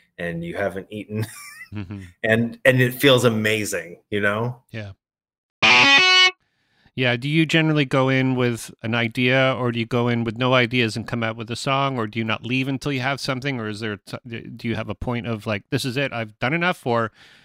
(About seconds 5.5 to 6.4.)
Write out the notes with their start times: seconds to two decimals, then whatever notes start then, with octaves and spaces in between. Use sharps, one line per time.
5.63 A2
5.69 B2
5.83 C#4
5.97 F#4